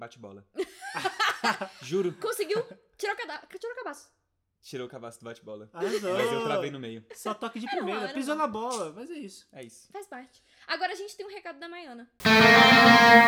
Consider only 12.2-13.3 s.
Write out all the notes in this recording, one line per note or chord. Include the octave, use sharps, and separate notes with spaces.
A3
A#3
C4
A#3
A#3